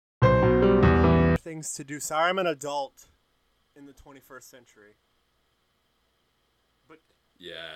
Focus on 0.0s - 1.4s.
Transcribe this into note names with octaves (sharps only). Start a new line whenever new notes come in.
B1 C5
B2
G3
E2
E3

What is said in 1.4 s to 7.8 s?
things to do. Sorry, I'm an adult in the 21st century. But, yeah,